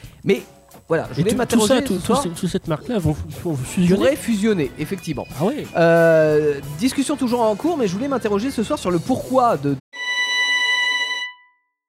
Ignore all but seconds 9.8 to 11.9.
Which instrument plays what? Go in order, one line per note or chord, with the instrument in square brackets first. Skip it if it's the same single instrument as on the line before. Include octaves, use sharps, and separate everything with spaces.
[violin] B5 B6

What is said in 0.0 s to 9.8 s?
mais voilà, je voulais tout, tout m'interroger ça, ce tout, tout toute cette marque-là vont, vont fusionner. pourrait fusionner, effectivement. Ah ouais. Euh, discussion toujours en cours, mais je voulais m'interroger ce soir sur le pourquoi de,